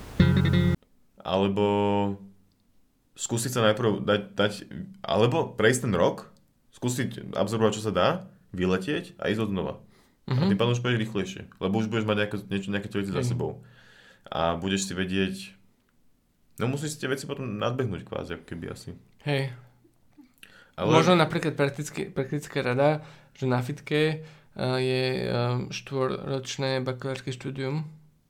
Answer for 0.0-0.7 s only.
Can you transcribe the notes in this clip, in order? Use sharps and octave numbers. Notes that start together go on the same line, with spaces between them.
F#2 C#3 F3
F#3
E3
F3